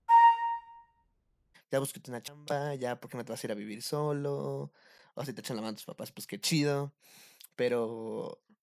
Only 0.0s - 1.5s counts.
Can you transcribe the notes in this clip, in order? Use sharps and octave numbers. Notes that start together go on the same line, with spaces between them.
A#5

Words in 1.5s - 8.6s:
ya búsquete una chamba, ya porque no te vas a ir a vivir solo, o si te echan la mano tus papás, pues qué chido. Pero